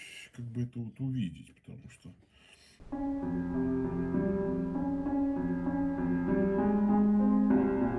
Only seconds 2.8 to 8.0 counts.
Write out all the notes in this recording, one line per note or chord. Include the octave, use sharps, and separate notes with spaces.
C#4
F2
C3
F2
G3
F2
C#4
C#4
F2
C#4
F2
G3
G#3
G#3
C4
C2
A#2